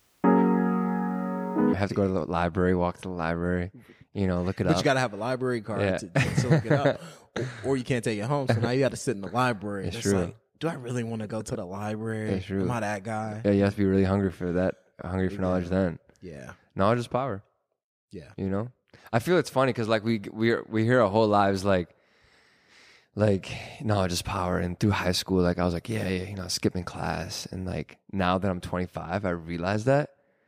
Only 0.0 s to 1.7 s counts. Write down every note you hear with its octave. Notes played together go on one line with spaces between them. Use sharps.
F#3 A#3 C#4 G#4
D#3 G#3 B3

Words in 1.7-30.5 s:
Have to go to the library, walk to the library, you know, look it But up. you got to have a library card Yeah. to, to look it up, or, or you can't take it home. So now you got to sit in the library. It's, true. like, do I really want to go to the library? It's true. Am I that guy? yeah, you have to be really hungry for that, hungry for knowledge then. Yeah, Knowledge is power. yeah. you know i feel it's funny because like we we we hear our whole lives like like knowledge is power and through high school like i was like yeah yeah you know skipping class and like now that i'm 25 i realize that